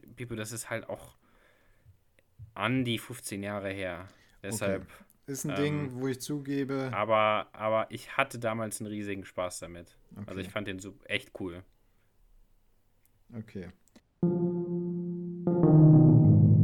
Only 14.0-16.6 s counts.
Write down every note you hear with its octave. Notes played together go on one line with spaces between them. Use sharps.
F3
F3
D#3
C#3
B2
A#2
G#2